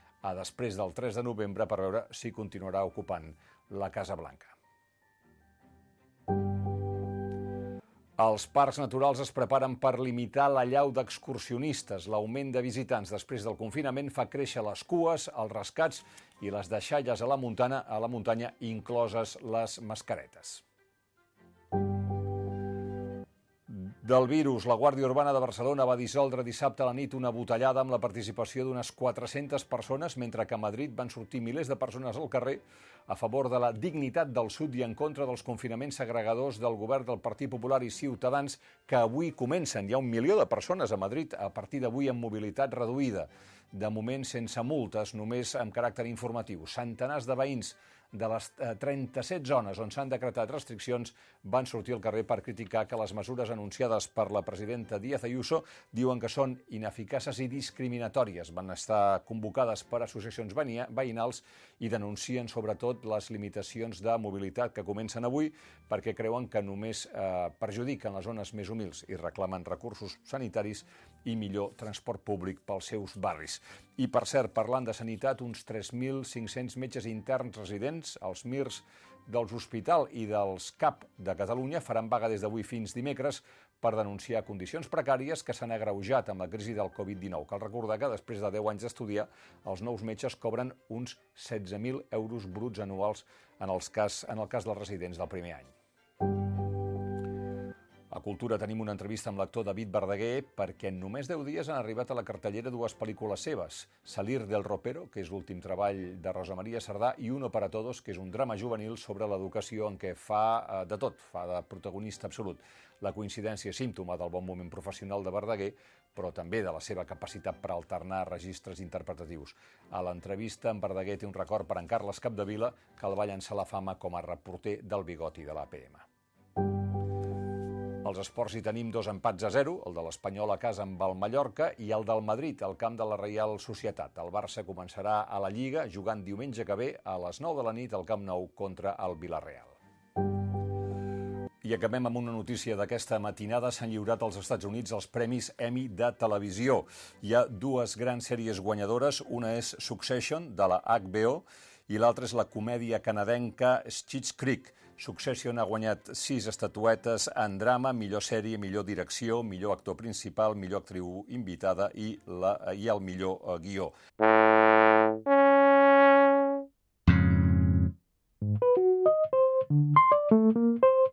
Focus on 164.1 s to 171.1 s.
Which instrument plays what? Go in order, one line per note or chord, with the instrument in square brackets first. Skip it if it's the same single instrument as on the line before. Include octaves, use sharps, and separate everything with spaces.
[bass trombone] A2
C#4
[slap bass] F2 G#2 C#3
[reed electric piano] G#2
B4
F#4
D#5
C5
D3
C6
D5
A3
A#3
C5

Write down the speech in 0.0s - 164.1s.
a després del 3 de novembre per veure si continuarà ocupant la Casa Blanca. Els parcs naturals es preparen per limitar la llau d'excursionistes. L'augment de visitants després del confinament fa créixer les cues, els rescats i les deixalles a la muntanya, a la muntanya incloses les mascaretes. Del virus, la Guàrdia Urbana de Barcelona va dissoldre dissabte a la nit una botellada amb la participació d'unes 400 persones, mentre que a Madrid van sortir milers de persones al carrer a favor de la dignitat del sud i en contra dels confinaments segregadors del govern del Partit Popular i Ciutadans que avui comencen. Hi ha un milió de persones a Madrid a partir d'avui amb mobilitat reduïda. De moment sense multes, només amb caràcter informatiu. Centenars de veïns de les 37 eh, zones on s'han decretat restriccions van sortir al carrer per criticar que les mesures anunciades per la presidenta Díaz Ayuso diuen que són ineficaces i discriminatòries. Van estar convocades per associacions veïnals i denuncien sobretot les limitacions de mobilitat que comencen avui perquè creuen que només eh, perjudiquen les zones més humils i reclamen recursos sanitaris i millor transport públic pels seus barris. I, per cert, parlant de sanitat, uns 3.500 metges interns residents, els MIRS dels Hospital i dels CAP de Catalunya, faran vaga des d'avui fins dimecres per denunciar condicions precàries que s'han agreujat amb la crisi del Covid-19. Cal recordar que després de 10 anys d'estudiar, els nous metges cobren uns 16.000 euros bruts anuals en, els cas, en el cas dels residents del primer any. A Cultura tenim una entrevista amb l'actor David Verdaguer perquè en només 10 dies han arribat a la cartellera dues pel·lícules seves, Salir del ropero, que és l'últim treball de Rosa Maria Sardà, i Uno para todos, que és un drama juvenil sobre l'educació en què fa eh, de tot, fa de protagonista absolut. La coincidència és símptoma del bon moment professional de Verdaguer, però també de la seva capacitat per alternar registres interpretatius. A l'entrevista, en Verdaguer té un record per en Carles Capdevila, que el va llançar la fama com a reporter del bigoti de l'APM. Els esports hi tenim dos empats a zero, el de l'Espanyol a casa amb el Mallorca i el del Madrid al camp de la Reial Societat. El Barça començarà a la Lliga jugant diumenge que ve a les 9 de la nit al Camp Nou contra el Villarreal. I acabem amb una notícia d'aquesta matinada. S'han lliurat als Estats Units els Premis Emmy de televisió. Hi ha dues grans sèries guanyadores. Una és Succession, de la HBO, i l'altra és la comèdia canadenca Schitt's Creek. Succession ha guanyat sis estatuetes en drama, millor sèrie, millor direcció, millor actor principal, millor actriu invitada i, la, i el millor uh, guió.